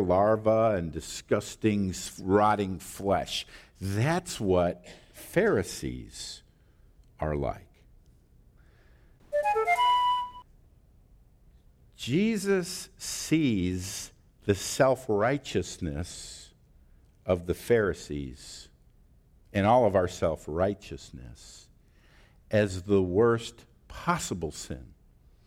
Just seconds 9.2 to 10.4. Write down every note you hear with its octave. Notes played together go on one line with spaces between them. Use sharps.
D5
G#5
A4
F5
B5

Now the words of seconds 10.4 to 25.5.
Jesus sees the self righteousness of the Pharisees and all of our self righteousness as the worst possible sin.